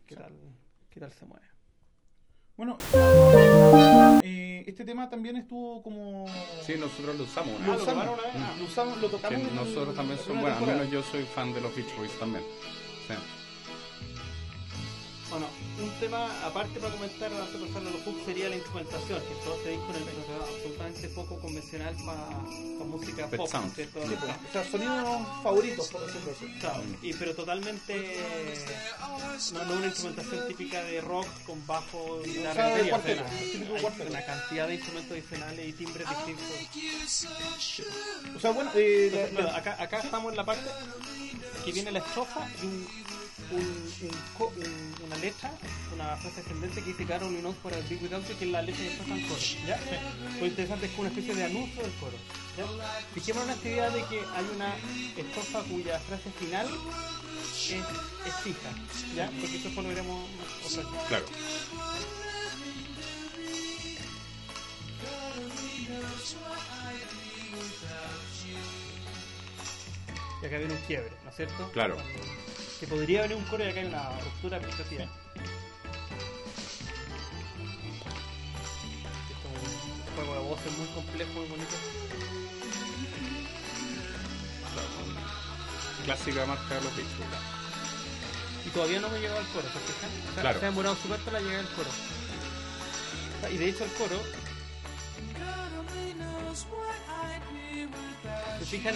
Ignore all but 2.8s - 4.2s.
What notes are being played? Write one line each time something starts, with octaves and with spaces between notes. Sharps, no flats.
F2 C5
D#3
C5
G#3 A#4 D5
D#3
D4 D#5 G5
A#3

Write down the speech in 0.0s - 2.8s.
qué, tal, qué tal se mueve. Bueno,